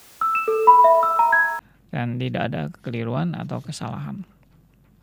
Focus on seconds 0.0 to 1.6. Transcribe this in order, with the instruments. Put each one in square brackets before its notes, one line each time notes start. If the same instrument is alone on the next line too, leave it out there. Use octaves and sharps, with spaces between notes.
[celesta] E6
E7
A4
B5
E5
E6
A#5
G#6